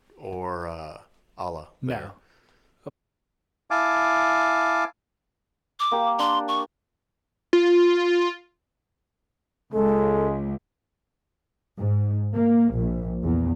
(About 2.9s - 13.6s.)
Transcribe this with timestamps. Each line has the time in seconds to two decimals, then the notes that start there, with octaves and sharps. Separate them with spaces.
3.71 E4 F5 G#5 A5 D6
5.80 D6
5.91 A#3 G4
6.19 D4 C6
6.48 C#6
7.53 F4
9.73 C#2 G#3 A4
11.79 G#2
12.34 A#3
12.74 A#1
13.23 E2